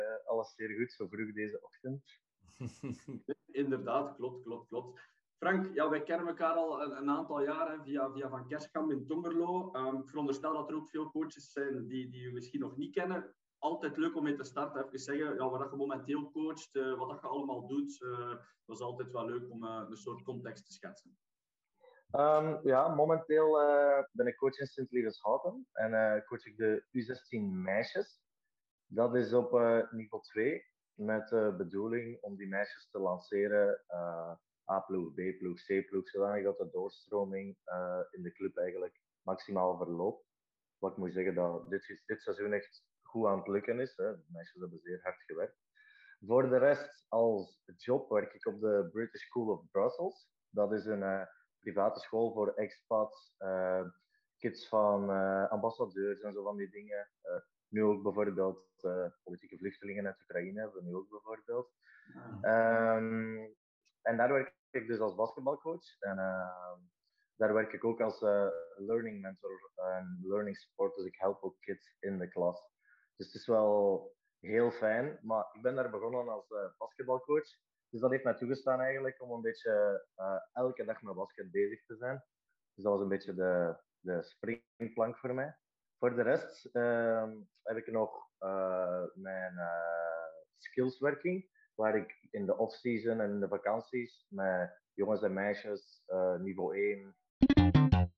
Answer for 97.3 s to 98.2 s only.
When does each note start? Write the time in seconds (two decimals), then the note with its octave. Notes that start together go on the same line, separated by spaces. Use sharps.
97.42 C4
97.50 C#4
97.57 F2 D4
97.75 D3 C4
97.92 F2